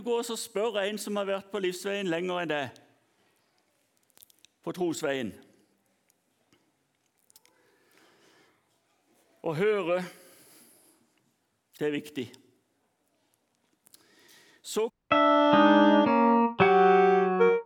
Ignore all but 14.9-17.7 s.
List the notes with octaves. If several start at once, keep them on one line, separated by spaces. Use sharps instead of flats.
D4 E5
G#3 D#4
A#3 C#4
F#3 G4 F#5
A#4